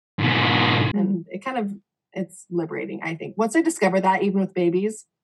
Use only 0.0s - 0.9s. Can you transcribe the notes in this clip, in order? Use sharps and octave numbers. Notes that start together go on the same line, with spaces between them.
G#2 B2